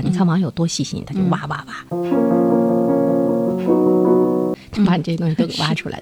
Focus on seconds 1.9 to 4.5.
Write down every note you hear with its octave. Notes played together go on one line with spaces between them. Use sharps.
F3
A#3 C#4
F3
A#3 C#4
F3
A#3 C#4
F3
A#3 C#4
F#3
B3 D#4 F#4
F#3
B3 D#4 F#4
F#3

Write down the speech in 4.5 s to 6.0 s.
就把你这些东西都给挖出来。